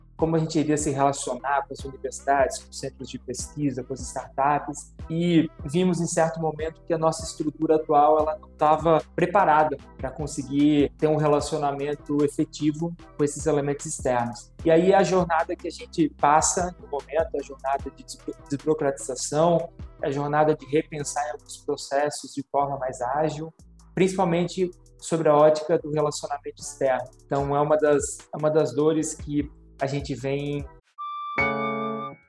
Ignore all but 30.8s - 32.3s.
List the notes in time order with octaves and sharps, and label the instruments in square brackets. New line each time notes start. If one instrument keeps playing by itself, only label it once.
[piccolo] D6
[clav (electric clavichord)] C#3 F#5 [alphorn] A3 [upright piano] C#7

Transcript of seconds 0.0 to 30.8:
como a gente iria se relacionar com as universidades, com os centros de pesquisa, com as startups, e vimos em certo momento que a nossa estrutura atual ela não estava preparada para conseguir ter um relacionamento efetivo com esses elementos externos. E aí a jornada que a gente passa no momento, a jornada de desburocratização, a jornada de repensar alguns processos de forma mais ágil, principalmente sobre a ótica do relacionamento externo. Então, é uma das, é uma das dores que a gente vem,